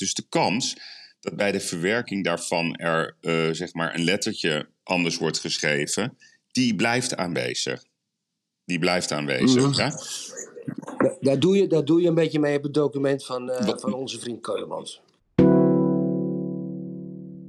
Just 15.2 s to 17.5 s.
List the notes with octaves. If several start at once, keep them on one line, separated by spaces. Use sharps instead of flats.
D3 F#3 C4 E4 F#4 B4